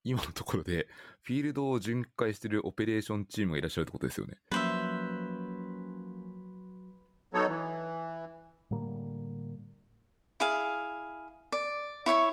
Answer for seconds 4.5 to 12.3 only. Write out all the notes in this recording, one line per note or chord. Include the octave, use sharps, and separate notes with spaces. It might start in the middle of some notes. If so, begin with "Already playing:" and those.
F3 F#3 A#3 C#4 B4 C5 E5
F#3 B3 D#4 A4 C#5
E3
A2 D3 G3 A#3
E4 G#4 F5
D5
E4 C#5 E5 C#6